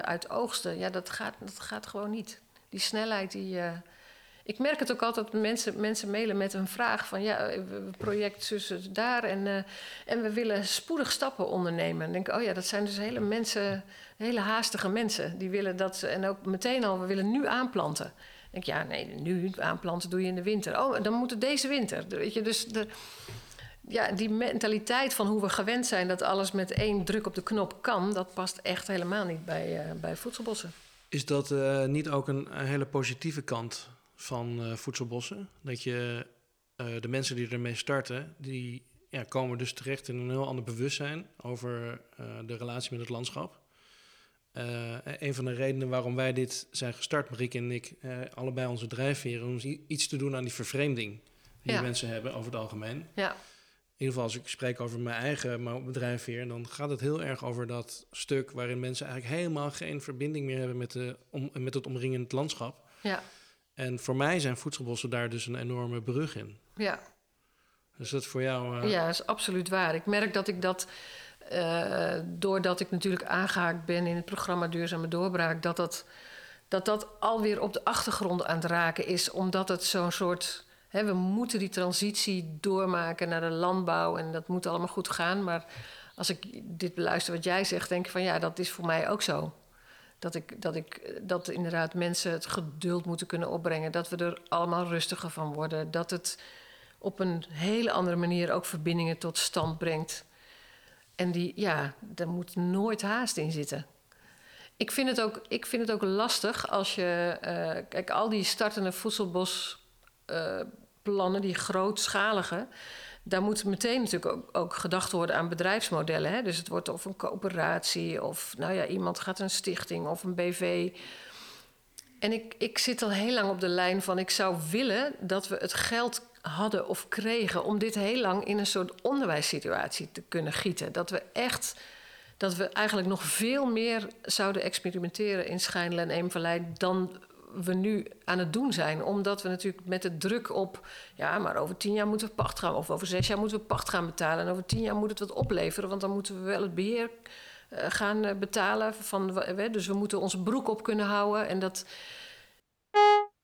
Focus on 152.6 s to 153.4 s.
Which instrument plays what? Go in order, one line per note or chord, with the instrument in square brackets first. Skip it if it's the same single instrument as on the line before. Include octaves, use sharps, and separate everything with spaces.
[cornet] G#4